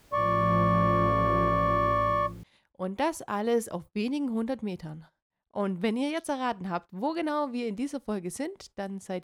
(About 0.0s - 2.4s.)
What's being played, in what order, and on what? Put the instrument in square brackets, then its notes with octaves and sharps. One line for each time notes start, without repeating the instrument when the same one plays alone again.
[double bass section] A1 F3 [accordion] D5 C#6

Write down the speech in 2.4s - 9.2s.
Und das alles auf wenigen hundert Metern. Und wenn ihr jetzt erraten habt, wo genau wir in dieser Folge sind, dann seid